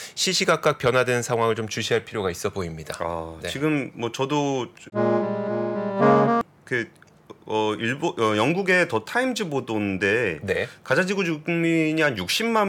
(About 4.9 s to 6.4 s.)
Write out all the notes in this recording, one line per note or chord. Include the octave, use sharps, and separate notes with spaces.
A#2 G#3
G3
A#2
G3
C#3 G#3 A#3
A#3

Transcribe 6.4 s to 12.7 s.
그 어, 일본 어, 영국의 더 타임즈 보도인데 네. 가자 지구 주민이 한 60만